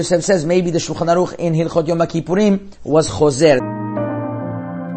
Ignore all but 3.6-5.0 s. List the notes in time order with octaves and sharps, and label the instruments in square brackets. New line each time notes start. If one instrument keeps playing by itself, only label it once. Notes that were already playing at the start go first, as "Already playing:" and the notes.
Already playing: [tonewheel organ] A#2 G#3 [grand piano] D#4 D#5
[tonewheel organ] C4 [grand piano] D4 D5
[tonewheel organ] F3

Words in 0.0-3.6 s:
Yosef says maybe the Shulchan Aruch in Hilchot Yom Kippurim was choser.